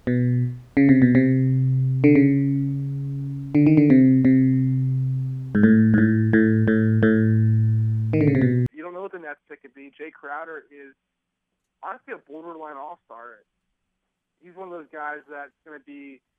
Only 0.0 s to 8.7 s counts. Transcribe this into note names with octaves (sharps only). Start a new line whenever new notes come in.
B2
C#3
C3
B2
C3
D3
C#3
D3
D#3
D3
C3
C3
G#2
A2
G#2
A2
A2
A2
A2
D#3
D3
C#3
C3
B2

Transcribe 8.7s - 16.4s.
You don't know what the Nets pick could be. Jay Crowder is honestly a borderline all star. He's one of those guys that's going to be